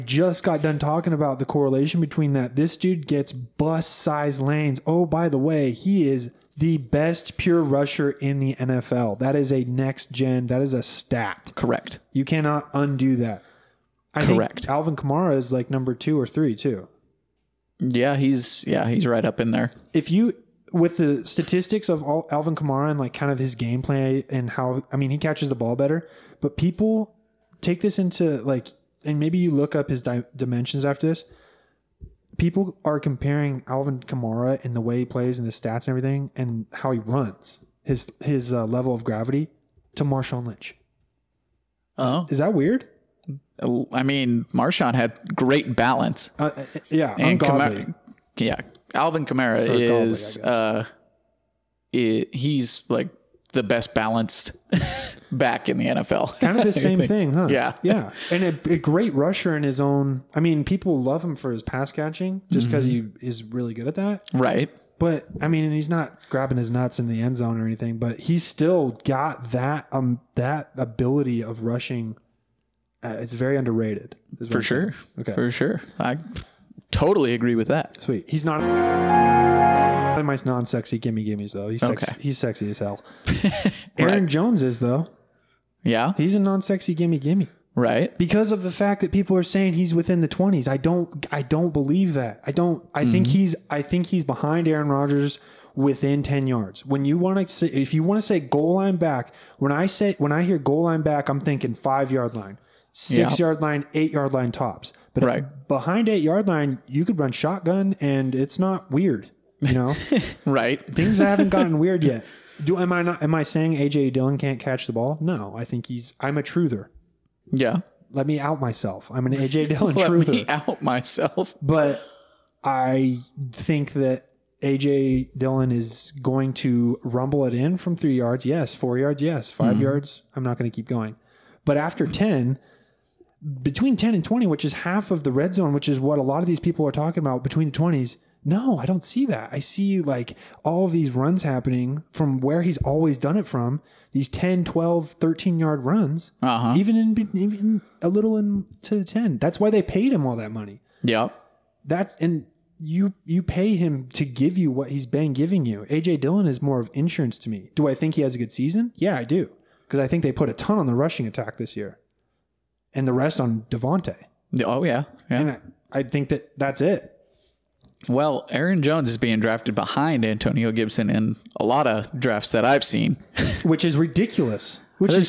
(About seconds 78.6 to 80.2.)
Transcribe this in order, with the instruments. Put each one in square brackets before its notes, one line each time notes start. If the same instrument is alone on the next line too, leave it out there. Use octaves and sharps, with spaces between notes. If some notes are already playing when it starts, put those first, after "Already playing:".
Already playing: [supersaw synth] F2 C#3 F3 A#3 F4
[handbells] F#5
G#5
F#5
F5
G#5
[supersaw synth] F#2 C#3 G#3 C#4